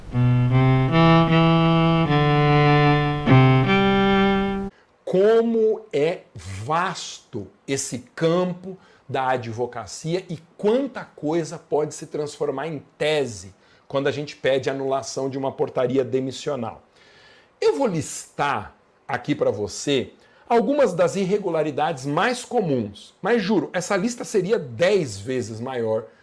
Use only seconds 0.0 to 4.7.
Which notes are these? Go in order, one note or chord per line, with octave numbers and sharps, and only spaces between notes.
B2
C3
E3
E3
D3
C3
G3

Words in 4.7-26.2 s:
como é vasto esse campo da advocacia e quanta coisa pode se transformar em tese quando a gente pede anulação de uma portaria demissional. Eu vou listar aqui para você algumas das irregularidades mais comuns, mas juro, essa lista seria 10 vezes maior